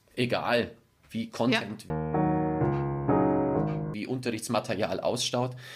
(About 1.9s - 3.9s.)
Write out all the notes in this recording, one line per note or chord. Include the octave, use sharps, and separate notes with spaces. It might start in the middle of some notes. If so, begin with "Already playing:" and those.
Already playing: D#2
D#3 F#3
C#2
C#3 F#3 D#4 G#4
G#1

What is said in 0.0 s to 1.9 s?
egal, wie Content, ja.